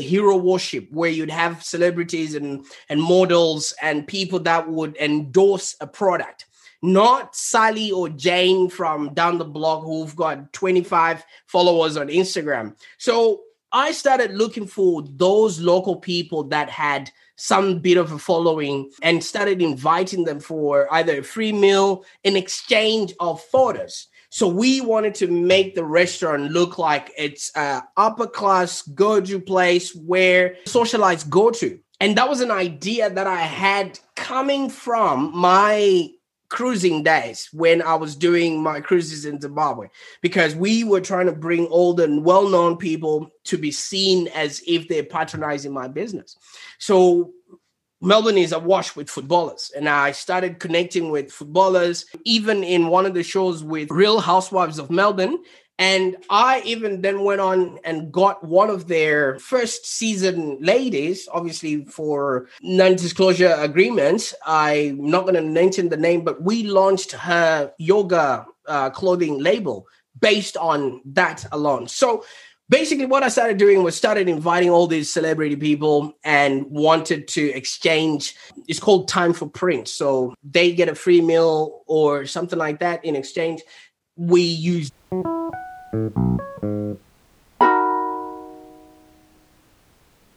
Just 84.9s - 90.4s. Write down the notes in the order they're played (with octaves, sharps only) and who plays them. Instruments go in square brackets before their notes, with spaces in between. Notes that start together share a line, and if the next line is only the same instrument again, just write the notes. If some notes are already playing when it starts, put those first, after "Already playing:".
[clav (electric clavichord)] F#3
E4
F#5
A2
B1
C#5
G#2
[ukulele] D#4 F#4 A#4 B5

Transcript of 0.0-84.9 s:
hero worship, where you'd have celebrities and and models and people that would endorse a product not Sally or Jane from down the block who've got 25 followers on Instagram. So I started looking for those local people that had some bit of a following and started inviting them for either a free meal in exchange of photos. So we wanted to make the restaurant look like it's a upper class go-to place where socialites go to. And that was an idea that I had coming from my cruising days when I was doing my cruises in Zimbabwe because we were trying to bring old and well known people to be seen as if they're patronizing my business. So Melbourne is awash with footballers, and I started connecting with footballers. Even in one of the shows with Real Housewives of Melbourne, and I even then went on and got one of their first season ladies, obviously for non disclosure agreements. I'm not going to mention the name, but we launched her yoga uh, clothing label based on that alone. So basically what I started doing was started inviting all these celebrity people and wanted to exchange. It's called time for print. So they get a free meal or something like that in exchange we use